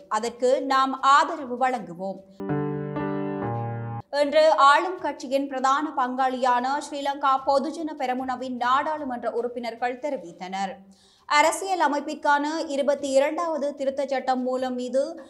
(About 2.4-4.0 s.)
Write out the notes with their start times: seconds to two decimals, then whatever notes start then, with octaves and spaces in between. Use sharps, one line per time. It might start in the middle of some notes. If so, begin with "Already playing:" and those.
Already playing: G3 D4
2.49 D3
2.96 G3 D4
3.42 A#2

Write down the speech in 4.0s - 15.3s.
இன்று ஆளும் கட்சியின் பிரதான பங்காளியான ஸ்ரீலங்கா பொதுஜன பெரமுனவின் நாடாளுமன்ற உறுப்பினர்கள் தெரிவித்தனர். அரசியல் அமைப்பிற்கான இருபத்தி இரண்டாவது திருத்தச் சட்டம் மூலம் மீது